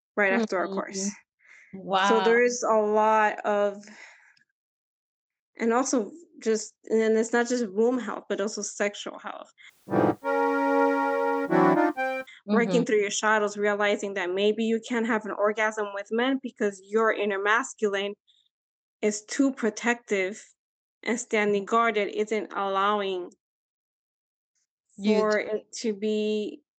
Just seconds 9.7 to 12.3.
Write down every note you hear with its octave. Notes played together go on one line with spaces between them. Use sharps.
G#2 B2 D3 E3 F3 G3
C#4 A#4
E3 F#3 C4 D4 E4 F#4
D4 D#4 F4
C4 G5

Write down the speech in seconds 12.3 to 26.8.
Mm-hmm. working through your shadows realizing that maybe you can't have an orgasm with men because your inner masculine is too protective and standing guarded isn't allowing for it to be